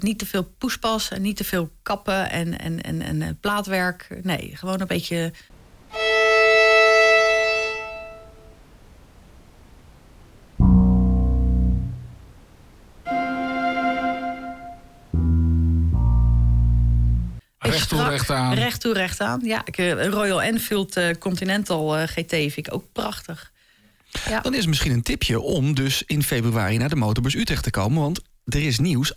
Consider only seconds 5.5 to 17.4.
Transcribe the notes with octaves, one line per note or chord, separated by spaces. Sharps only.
A4 E5
B1 F#2
C4 F5
E2
A#1